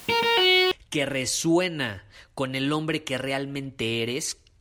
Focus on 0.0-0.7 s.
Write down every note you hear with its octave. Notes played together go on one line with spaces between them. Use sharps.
A#4
A#4
F#4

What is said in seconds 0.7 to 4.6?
que resuena con el hombre que realmente eres,